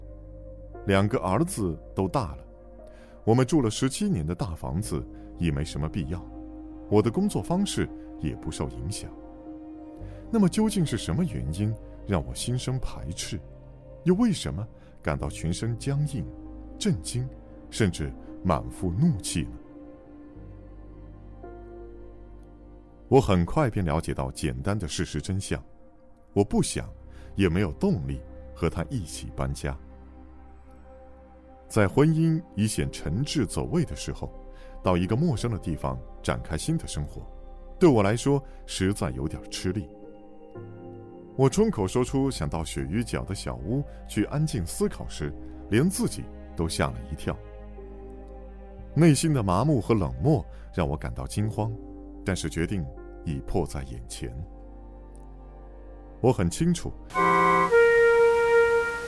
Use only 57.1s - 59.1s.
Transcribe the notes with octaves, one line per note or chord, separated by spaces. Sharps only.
G#2 F3 E4 G4 F#5 C6
A#4